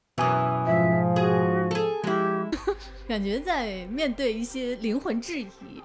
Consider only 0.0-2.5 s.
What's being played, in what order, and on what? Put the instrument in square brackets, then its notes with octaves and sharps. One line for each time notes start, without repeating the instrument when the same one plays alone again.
[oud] F#2 E3 [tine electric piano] B2 G#5 D#6
[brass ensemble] G#2 F3 [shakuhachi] E5
[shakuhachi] F#4 [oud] G#4
[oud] G#4 A4
[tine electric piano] F3 [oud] G#3 E4 [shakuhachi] G4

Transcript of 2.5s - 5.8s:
感觉在面对一些灵魂质疑，